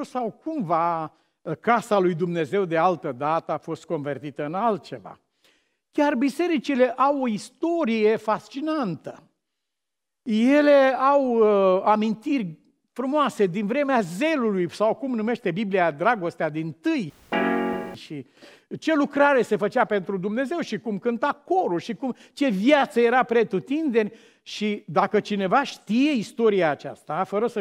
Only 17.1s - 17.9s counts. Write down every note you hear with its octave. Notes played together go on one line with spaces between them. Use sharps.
F#3 A#3 C#4 E4 G4 A#5